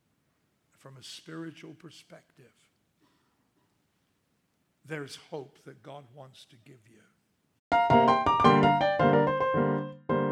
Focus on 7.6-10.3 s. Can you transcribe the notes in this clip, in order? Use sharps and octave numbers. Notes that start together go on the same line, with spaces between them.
F5 A#5
C3 A#3 F5 A#5
G5 C6
A#5 D6
D6
D3 G3 A#3 G5 C6
F5 A#5
D5 G5
D3 G3 A#3 C5 F5
A#4 D5
C5
C5
D3 G3 A#3
D3 G3 A#3 C5